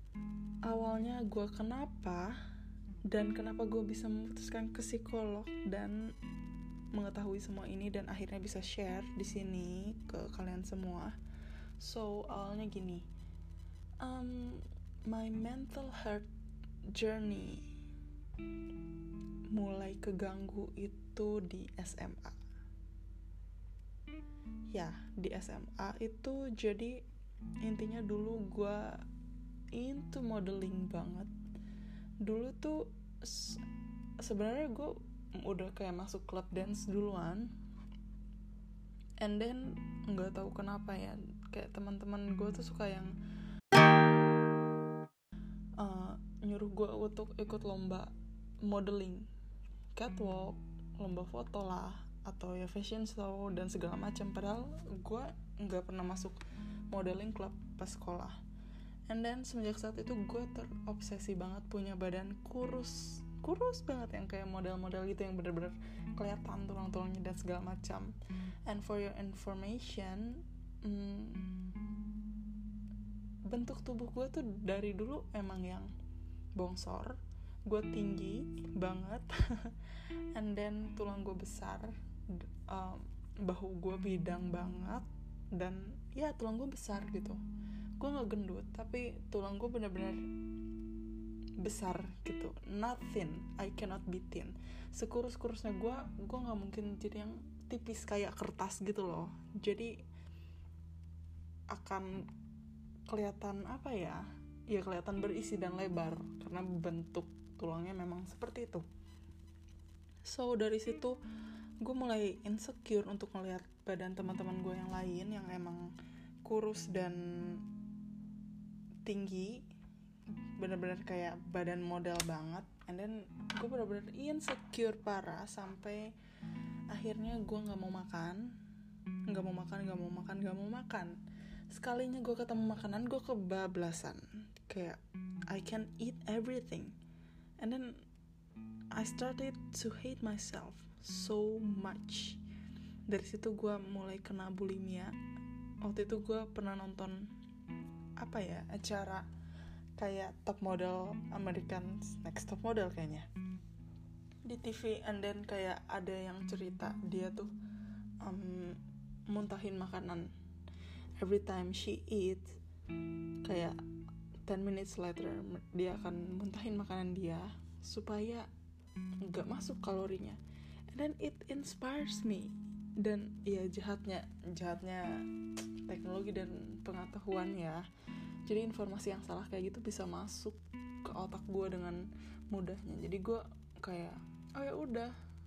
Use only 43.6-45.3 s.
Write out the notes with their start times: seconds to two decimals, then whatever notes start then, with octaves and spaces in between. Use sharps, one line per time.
43.72 D#3 A#3 G4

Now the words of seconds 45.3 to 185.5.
uh, nyuruh gue untuk ikut lomba modeling catwalk lomba foto lah atau ya fashion show dan segala macam. Padahal gue nggak pernah masuk modeling club pas sekolah. And then semenjak saat itu gue terobsesi banget punya badan kurus kurus banget yang kayak model-model gitu yang bener-bener kelihatan tulang-tulangnya dan segala macam. And for your information hmm, bentuk tubuh gue tuh dari dulu emang yang bongsor gue tinggi banget and then tulang gue besar um, bahu gue bidang banget dan ya tulang gue besar gitu. Gue nggak gendut tapi tulang gue bener-bener besar gitu. Nothing. I cannot be thin. Sekurus kurusnya gue gue nggak mungkin jadi yang tipis kayak kertas gitu loh. Jadi akan kelihatan apa ya? Ya kelihatan berisi dan lebar. Karena bentuk tulangnya memang seperti itu. So dari situ gue mulai insecure untuk melihat badan teman-teman gue yang lain yang emang kurus dan tinggi bener-bener kayak badan model banget. And then gue bener-bener insecure parah sampai akhirnya gue nggak mau makan. Nggak mau makan nggak mau makan nggak mau makan. Sekalinya gue ketemu makanan gue kebablasan. Kayak I can eat everything. And then I started to hate myself so much. Dari situ gue mulai kena bulimia. Waktu itu gue pernah nonton apa ya acara kayak top model American Next Top Model kayaknya. Di TV and then kayak ada yang cerita dia tuh um, muntahin makanan every time she eat. Kayak 10 minutes later dia akan muntahin makanan dia supaya nggak masuk kalorinya. And then it inspires me. Dan ya jahatnya jahatnya teknologi dan pengetahuan ya jadi informasi yang salah kayak gitu bisa masuk ke otak gue dengan mudahnya. Jadi gue kayak oh ya udah